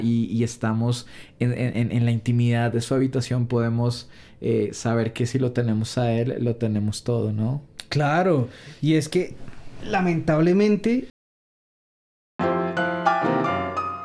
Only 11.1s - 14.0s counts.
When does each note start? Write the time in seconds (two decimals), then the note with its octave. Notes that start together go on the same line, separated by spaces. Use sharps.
12.39 F2 E4 G4 C5
12.77 F3 E4 F5 F#6
13.05 E5 G5 G#5 D6 F6 A6
13.21 C3 D#3 E3 A#3 C4
13.44 F#2 F5 D6
13.77 D#6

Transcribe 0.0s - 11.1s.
y, estamos en, la intimidad de su habitación, podemos eh, saber que si lo tenemos a Él, lo tenemos todo, ¿no? Claro, y es que lamentablemente,